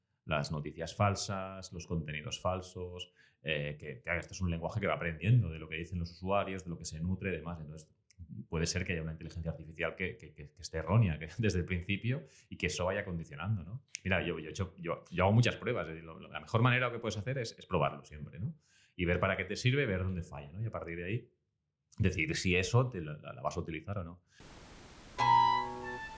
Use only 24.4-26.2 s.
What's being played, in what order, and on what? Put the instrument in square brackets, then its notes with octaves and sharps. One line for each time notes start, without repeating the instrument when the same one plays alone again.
[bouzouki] B2 G#5 A#5 [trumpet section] B5
[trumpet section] A5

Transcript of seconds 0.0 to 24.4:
las noticias falsas, los contenidos falsos, eh, que, esto es un lenguaje que va aprendiendo de lo que dicen los usuarios, de lo que se nutre y demás. Entonces, puede ser que haya una inteligencia artificial que, que, esté errónea desde el principio y que eso vaya condicionando, ¿no? Mira, yo, yo, hecho, yo, yo hago muchas pruebas. la mejor manera que puedes hacer es, es probarlo siempre, ¿no? y ver para qué te sirve, ver dónde falla, ¿no? Y a partir de ahí decidir si eso te la, vas a utilizar o no.